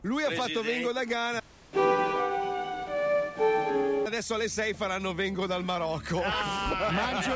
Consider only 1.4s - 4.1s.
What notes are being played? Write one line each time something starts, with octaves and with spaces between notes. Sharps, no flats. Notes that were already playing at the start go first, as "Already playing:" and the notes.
G4 B4
F#5
D5
A4 G5
C#4 G#4